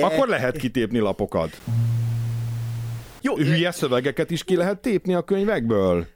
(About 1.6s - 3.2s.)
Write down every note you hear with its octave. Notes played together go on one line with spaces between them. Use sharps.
A#2